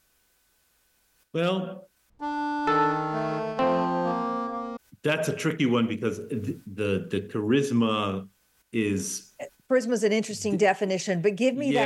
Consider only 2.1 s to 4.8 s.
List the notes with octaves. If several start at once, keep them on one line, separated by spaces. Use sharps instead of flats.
D4
D#3 A4
A3
F3 C4
A#3
A#3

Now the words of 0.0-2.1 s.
Well,